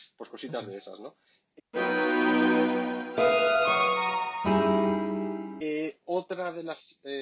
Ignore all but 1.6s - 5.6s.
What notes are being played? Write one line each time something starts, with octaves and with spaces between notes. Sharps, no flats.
F#3 B3 D#4 F4 B4 G5
B4 E5 F5 D#6 F6
F#3 C#6
A#5
G3 C#4 D#4 E4 G4 G#4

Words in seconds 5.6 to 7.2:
otra de las